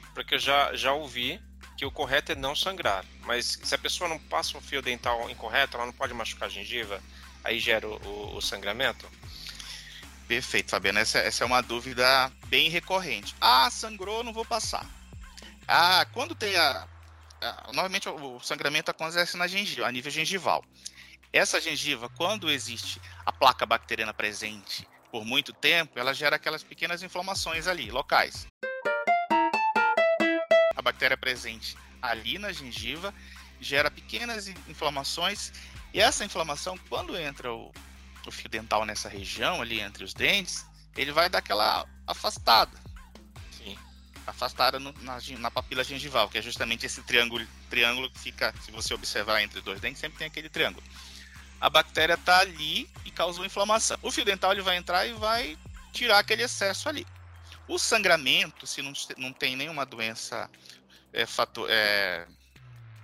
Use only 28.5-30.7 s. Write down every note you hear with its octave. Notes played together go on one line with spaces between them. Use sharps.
C5
A#4 D5
F5
E4 A#5
A5
A#4 A5
E5
E4 E5
E5